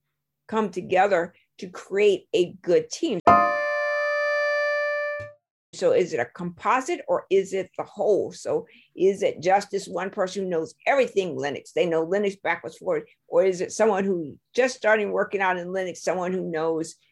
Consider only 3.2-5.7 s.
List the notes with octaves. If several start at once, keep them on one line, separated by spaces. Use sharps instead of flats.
D5 F5 C6 D#6